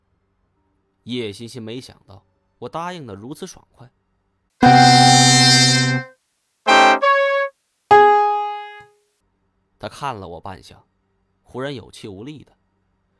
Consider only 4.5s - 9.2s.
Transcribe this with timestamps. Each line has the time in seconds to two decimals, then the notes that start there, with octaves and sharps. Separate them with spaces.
4.63 C3 B3 C4 C5 F#5 G5
6.67 A3 C#4 D#4 G4 C5 G5
7.03 C#5
7.91 G#4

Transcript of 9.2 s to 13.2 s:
他看了我半晌，忽然有气无力的